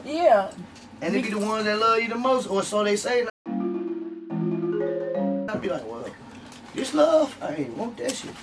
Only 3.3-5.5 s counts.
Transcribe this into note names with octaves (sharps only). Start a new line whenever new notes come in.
G3 A#3 C#4 E4
F4
E4
E4
E4
E3 G#3 C4 E4
F4
E4
F4
G#4
C#5
C5
C5
G3 C#4 C#5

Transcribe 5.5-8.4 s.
I'll be like, well, this love, I ain't want that shit.